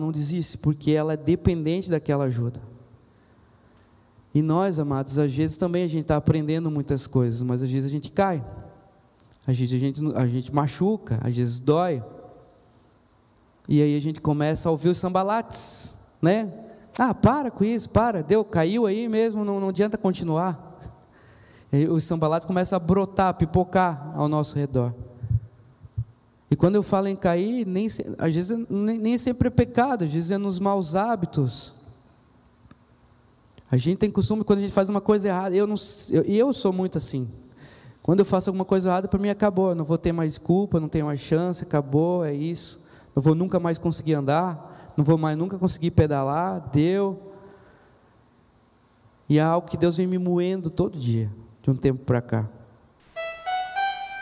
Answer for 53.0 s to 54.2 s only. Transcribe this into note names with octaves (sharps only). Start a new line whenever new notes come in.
E5
F#5
G5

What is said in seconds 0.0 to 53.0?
não desiste, porque ela é dependente daquela ajuda. E nós, amados, às vezes também a gente está aprendendo muitas coisas, mas às vezes a gente cai, às vezes a gente, a gente machuca, às vezes dói. E aí a gente começa a ouvir os sambalates, né? Ah, para com isso, para, deu, caiu aí mesmo, não, não adianta continuar. E os sambalates começam a brotar, a pipocar ao nosso redor. E quando eu falo em cair, nem, às vezes nem, nem sempre é pecado, às vezes é nos maus hábitos. A gente tem costume, quando a gente faz uma coisa errada, eu, não, eu, eu sou muito assim. Quando eu faço alguma coisa errada, para mim acabou, eu não vou ter mais culpa, não tenho mais chance, acabou, é isso. Não vou nunca mais conseguir andar, não vou mais nunca conseguir pedalar, deu. E é algo que Deus vem me moendo todo dia, de um tempo para cá.